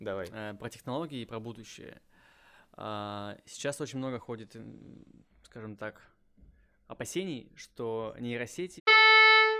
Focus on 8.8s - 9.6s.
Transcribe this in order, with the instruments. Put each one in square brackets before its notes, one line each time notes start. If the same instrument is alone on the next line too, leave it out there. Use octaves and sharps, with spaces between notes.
[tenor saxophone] A4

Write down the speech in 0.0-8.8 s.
Давай. Э, про технологии и про будущее. А, Сейчас очень много ходит, скажем так, опасений, что нейросети